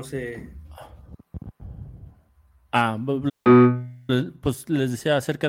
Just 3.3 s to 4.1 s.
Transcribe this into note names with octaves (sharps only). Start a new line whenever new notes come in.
B2